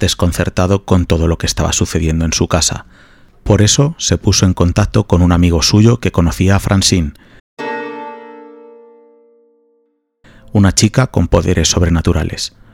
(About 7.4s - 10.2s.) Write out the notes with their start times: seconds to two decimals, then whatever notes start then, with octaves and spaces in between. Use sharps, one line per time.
7.59 A#3 D4 A4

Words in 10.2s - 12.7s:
una chica con poderes sobrenaturales,